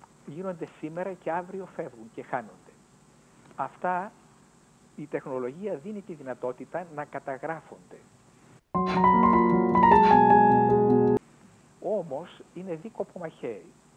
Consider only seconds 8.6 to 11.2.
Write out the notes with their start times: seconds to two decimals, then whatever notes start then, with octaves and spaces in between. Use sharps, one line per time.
8.75 F#3 C6
8.94 F#3 A#5
9.04 B5
9.14 A#3
9.23 C6
9.33 F4 B5
9.52 F#3
9.72 F#3 B5
9.83 A#5
9.91 G#3 A5
10.11 B2 G#5
10.30 G#3 G#5
10.49 B2
10.69 G#3
10.88 B2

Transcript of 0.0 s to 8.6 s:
γίνονται σήμερα και αύριο φεύγουν και χάνονται. Αυτά η τεχνολογία δίνει τη δυνατότητα να καταγράφονται